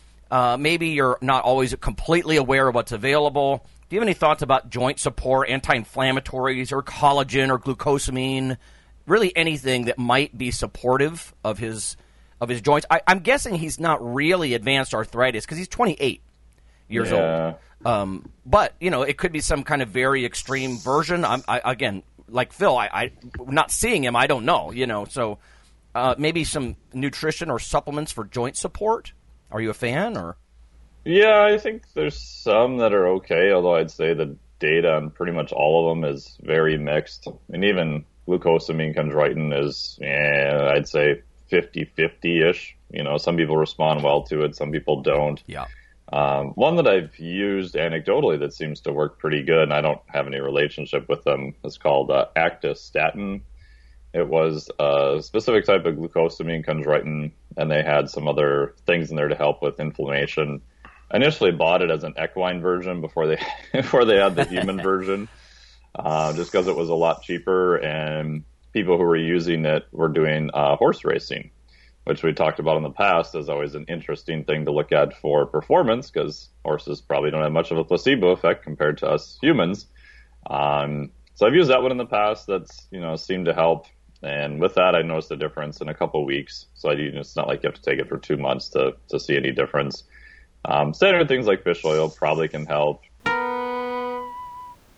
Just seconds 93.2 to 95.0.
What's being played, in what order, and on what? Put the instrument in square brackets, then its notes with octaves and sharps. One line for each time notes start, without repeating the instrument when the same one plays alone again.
[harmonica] B3 [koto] A#4 [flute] B5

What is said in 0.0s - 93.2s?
Uh, maybe you're not always completely aware of what's available. Do you have any thoughts about joint support, anti-inflammatories, or collagen, or glucosamine? Really, anything that might be supportive of his of his joints. I, I'm guessing he's not really advanced arthritis because he's 28 years Yeah. old. Um, but you know, it could be some kind of very extreme version. I'm I, again, like Phil, I, I not seeing him, I don't know. You know, so uh, maybe some nutrition or supplements for joint support. Are you a fan or? Yeah, I think there's some that are okay, although I'd say the data on pretty much all of them is very mixed. And even glucosamine chondroitin is, yeah, I'd say 50-50-ish. You know, some people respond well to it, some people don't. Yeah. Um, one that I've used anecdotally that seems to work pretty good, and I don't have any relationship with them, is called uh, Actistatin. It was a specific type of glucosamine chondroitin, and they had some other things in there to help with inflammation. I initially bought it as an equine version before they before they had the human version, uh, just because it was a lot cheaper, and people who were using it were doing uh, horse racing which we talked about in the past is always an interesting thing to look at for performance because horses probably don't have much of a placebo effect compared to us humans. Um, so I've used that one in the past. That's you know seemed to help, and with that I noticed a difference in a couple weeks. So I, it's not like you have to take it for two months to to see any difference. Um, standard things like fish oil probably can help.